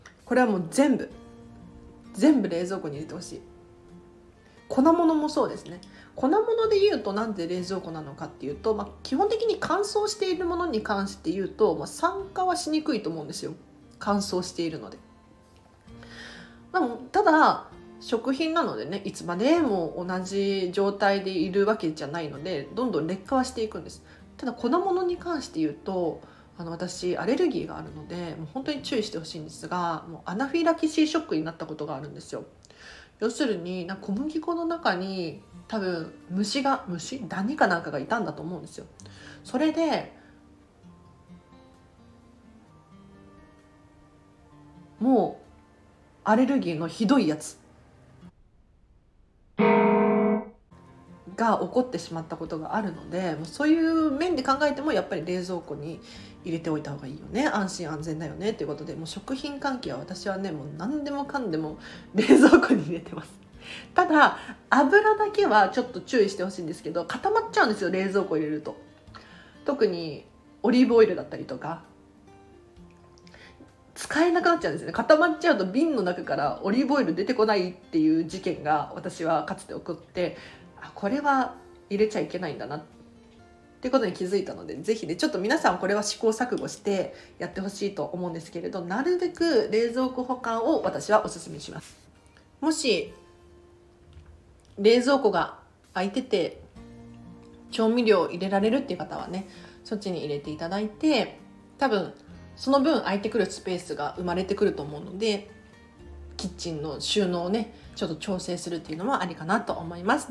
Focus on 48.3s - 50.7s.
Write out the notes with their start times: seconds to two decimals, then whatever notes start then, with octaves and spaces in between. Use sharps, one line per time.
49.59 G#3 A3 B3 A#4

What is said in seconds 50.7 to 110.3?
が起こってしまったことがあるのでそういう面で考えてもやっぱり冷蔵庫に入れておいた方がいいよね。安心安全だよねっていうことでもう食品関係は私はねもう何でもかんでも冷蔵庫に入れてます。ただ油だけはちょっと注意してほしいんですけど固まっちゃうんですよ冷蔵庫入れると。特にオリーブオイルだったりとか。使えなくなっちゃうんですね。固まっちゃうと瓶の中からオリーブオイル出てこないっていう事件が私はかつて起こってあこれは入れちゃいけないんだなっていうことに気づいたのでぜひねちょっと皆さんこれは試行錯誤してやってほしいと思うんですけれどなるべく冷蔵庫保管を私はおすすめします。もし冷蔵庫が空いてて調味料を入れられるっていう方はねそっちに入れていただいて多分その分空いてくるスペースが生まれてくると思うのでキッチンの収納をねちょっと調整するっていうのもありかなと思います。